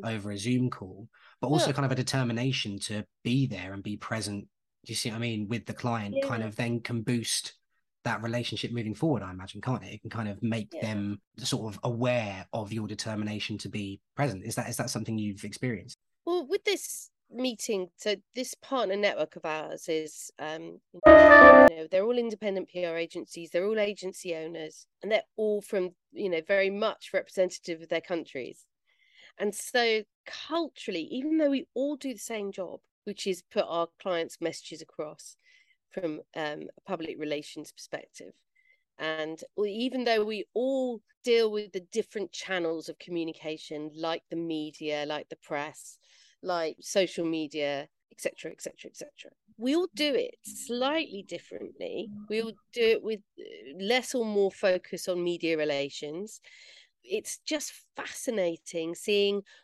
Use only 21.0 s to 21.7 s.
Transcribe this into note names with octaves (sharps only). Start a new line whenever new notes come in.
D4 E4 D#5
D5
C4 D4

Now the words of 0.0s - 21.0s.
over a zoom call but also Yeah. kind of a determination to be there and be present do you see what i mean with the client kind of then can boost that relationship moving forward i imagine can't it it can kind of make Yeah. them sort of aware of your determination to be present is that is that something you've experienced Well, with this meeting, so this partner network of ours is, um, you